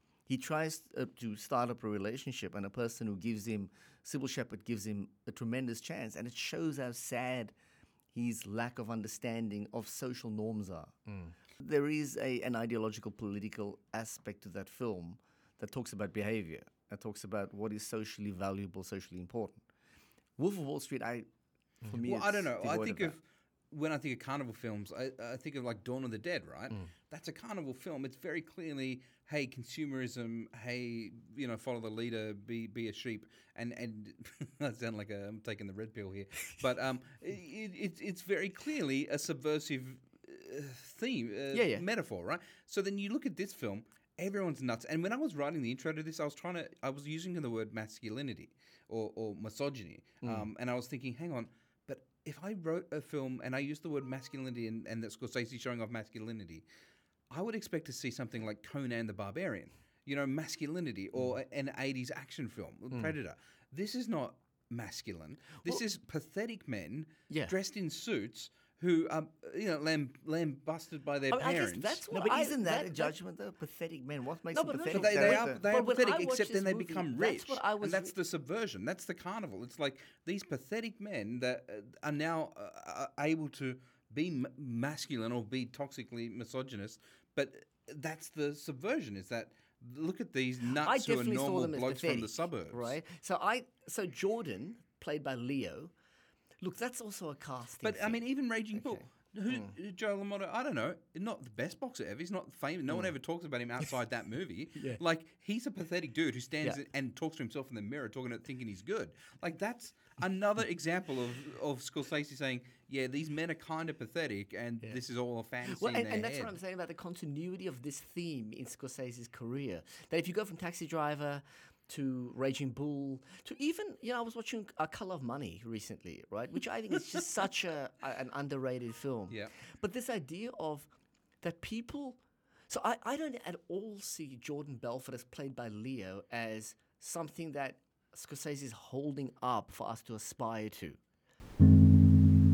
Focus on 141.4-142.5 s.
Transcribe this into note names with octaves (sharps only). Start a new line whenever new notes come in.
F#2 D#3 G#3 C4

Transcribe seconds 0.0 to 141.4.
he tries uh, to start up a relationship, and a person who gives him Cybill Shepherd gives him a tremendous chance, and it shows how sad his lack of understanding of social norms are. Mm. There is a, an ideological political aspect to that film that talks about behavior, that talks about what is socially valuable, socially important. Wolf of Wall Street, I for mm-hmm. me, Well, I don't know. I think of when I think of carnival films, I, I think of like Dawn of the Dead, right? Mm. That's a carnival film. It's very clearly, hey, consumerism, hey, you know, follow the leader, be be a sheep, and and I sound like a, I'm taking the red pill here, but um, it, it's it's very clearly a subversive uh, theme, uh, Yeah, yeah. metaphor, right? So then you look at this film. Everyone's nuts. And when I was writing the intro to this, I was trying to, I was using the word masculinity or, or misogyny. Um, and I was thinking, hang on, if I wrote a film and I used the word masculinity and, and that Scorsese showing off masculinity, I would expect to see something like Conan the Barbarian, you know, masculinity, or mm. an 80s action film, mm. Predator. This is not masculine. This is pathetic men Yeah. dressed in suits who are, you know, lamb, lambusted by their I mean, I guess parents. that's No, what but I- isn't that, that- a that- judgment though? Pathetic men. What makes No, a no, pathetic But they, they are they are But pathetic, except then they movie, become that's rich, what I was and that's re- the subversion. That's the carnival. It's like these pathetic men that uh, are now uh, are able to be m- masculine or be toxically misogynist, but that's the subversion. Is that look at these I nuts who are normal them as blokes from the suburbs, right? So I, so Jordan, played by Leo, look, that's also a casting. But I mean, even Raging Bull. Who, Hmm. Joe LaMotta, I don't know, not the best boxer ever. He's not famous. No one ever talks about him outside that movie. yeah. Like he's a pathetic dude who stands Yeah. and talks to himself in the mirror, talking, thinking he's good. Like that's another example of of Scorsese saying, "Yeah, these men are kind of pathetic, and this is all a fantasy." Well, and, and that's head. what I'm saying about the continuity of this theme in Scorsese's career. That if you go from Taxi Driver to Raging Bull to even, you know, I was watching A Color of Money recently, right? Which I think is just such a, a an underrated film. Yeah. But this idea of that people. So I, I don't at all see Jordan Belfort as played by Leo as something that Scorsese is holding up for us to aspire to.